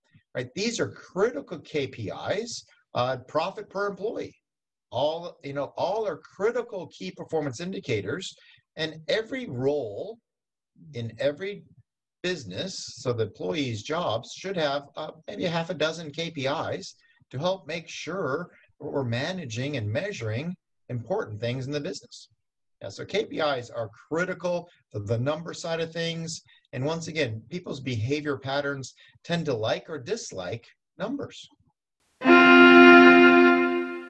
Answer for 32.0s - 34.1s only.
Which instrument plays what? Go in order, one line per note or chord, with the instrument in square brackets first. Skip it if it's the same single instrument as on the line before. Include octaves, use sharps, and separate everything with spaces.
[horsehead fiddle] C4 F4